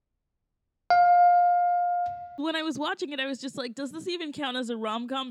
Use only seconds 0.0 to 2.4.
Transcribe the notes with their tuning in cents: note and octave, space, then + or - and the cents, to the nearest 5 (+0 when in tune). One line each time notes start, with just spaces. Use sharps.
F5 +20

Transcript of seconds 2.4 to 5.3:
when I was watching it, I was just like, does this even count as a rom com?